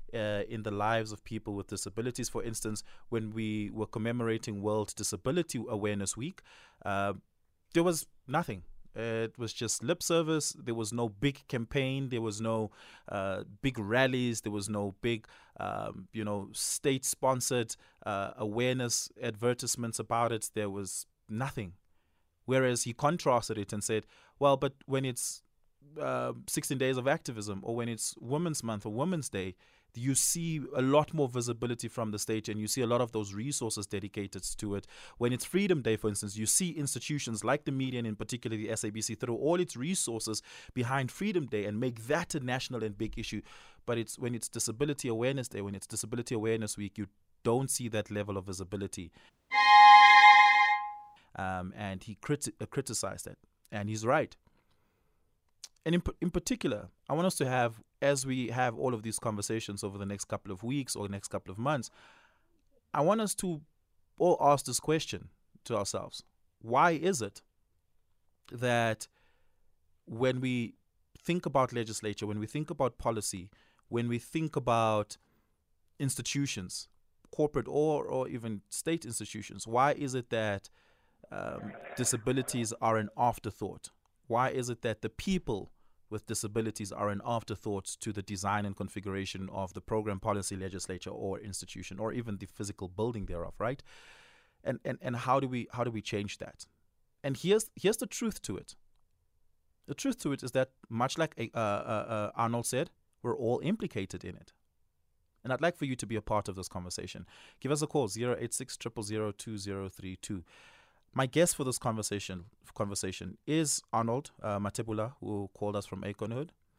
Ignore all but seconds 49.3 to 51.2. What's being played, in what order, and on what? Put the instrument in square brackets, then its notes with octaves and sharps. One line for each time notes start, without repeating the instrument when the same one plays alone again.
[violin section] G#5 C6 A#6 C7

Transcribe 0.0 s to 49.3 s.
uh, in the lives of people with disabilities. For instance, when we were commemorating World Disability Awareness Week, uh, there was nothing it was just lip service. There was no big campaign. There was no uh, big rallies. There was no big, um, you know, state-sponsored uh, awareness advertisements about it. There was nothing. Whereas he contrasted it and said, "Well, but when it's uh, 16 days of activism, or when it's Women's Month or Women's Day, you see a lot more visibility from the state and you see a lot of those resources dedicated to it. When it's Freedom Day, for instance, you see institutions like the media and in particular the SABC throw all its resources behind Freedom Day and make that a national and big issue. But it's when it's Disability Awareness Day, when it's Disability Awareness Week, you don't see that level of visibility.